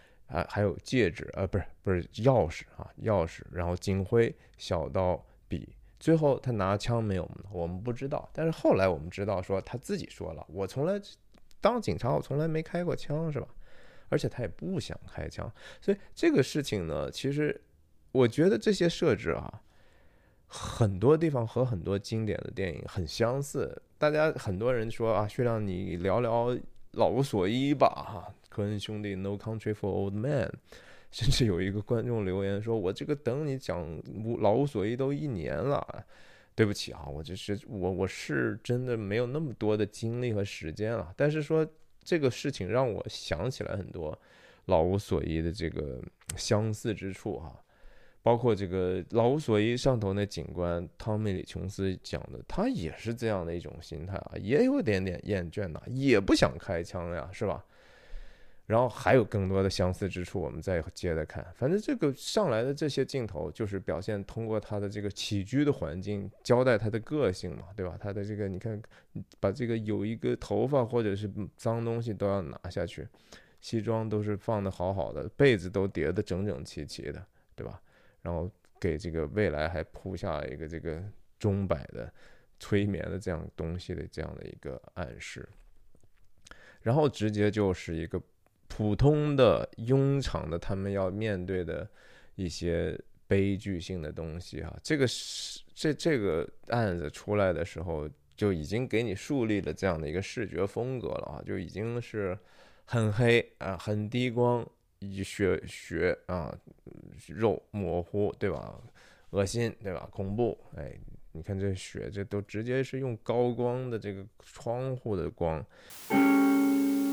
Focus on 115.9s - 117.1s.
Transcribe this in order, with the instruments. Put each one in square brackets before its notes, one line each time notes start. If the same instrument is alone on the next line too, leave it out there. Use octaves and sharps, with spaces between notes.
[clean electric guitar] G#3 C#4 G4 A4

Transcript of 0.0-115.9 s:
啊还有戒指啊，不是不是钥匙啊，钥匙，然后警徽、小刀、笔，最后他拿枪没有？我们不知道。但是后来我们知道说他自己说了，我从来当警察，我从来没开过枪，是吧？而且他也不想开枪。所以这个事情呢，其实我觉得这些设置啊，很多地方和很多经典的电影很相似。大家很多人说啊，薛亮，你聊聊 老无所依吧，哈，科恩兄弟《No Country for Old Men》，甚至有一个观众留言说，我这个等你讲无老无所依都一年了，对不起啊，我这是我我是真的没有那么多的精力和时间了，但是说这个事情让我想起来很多老无所依的这个相似之处哈。包括这个老无所依上头那警官汤米·李·琼斯讲的，他也是这样的一种心态啊，也有点点厌倦呐，也不想开枪呀，是吧？然后还有更多的相似之处，我们再接着看。反正这个上来的这些镜头，就是表现通过他的这个起居的环境，交代他的个性嘛，对吧？他的这个，你看，把这个有一个头发或者是脏东西都要拿下去，西装都是放的好好的，被子都叠得整整齐齐的，对吧？然后给这个未来还铺下一个这个钟摆的催眠的这样东西的这样的一个暗示，然后直接就是一个普通的庸常的他们要面对的一些悲剧性的东西啊。这个是这这个案子出来的时候，就已经给你树立了这样的一个视觉风格了啊，就已经是很黑啊，很低光，血血啊，肉模糊，对吧？恶心，对吧？恐怖，哎。你看这血，这都直接是用高光的这个窗户的光，